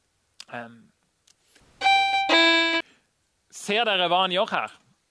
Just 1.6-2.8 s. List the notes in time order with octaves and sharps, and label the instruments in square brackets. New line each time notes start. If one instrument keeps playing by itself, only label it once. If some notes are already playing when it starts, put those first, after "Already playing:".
[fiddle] G5
E4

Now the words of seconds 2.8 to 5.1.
Ser dere hva han gjør her?